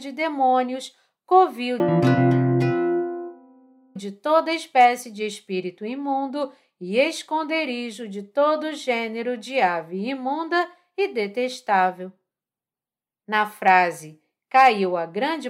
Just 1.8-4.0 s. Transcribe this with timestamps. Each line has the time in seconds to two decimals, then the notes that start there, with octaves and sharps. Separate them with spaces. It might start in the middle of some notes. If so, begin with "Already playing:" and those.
Already playing: F3 B3 D4
1.88 E3
2.02 C3 C4 F4 B4
2.17 C3
2.31 F3
2.60 C4 F4 B4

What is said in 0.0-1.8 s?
de demônios, covil